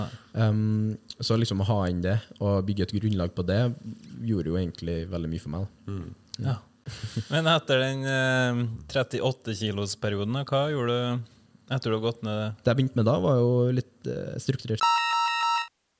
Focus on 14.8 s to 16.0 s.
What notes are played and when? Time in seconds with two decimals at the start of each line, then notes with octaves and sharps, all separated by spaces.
14.81 A#5 E6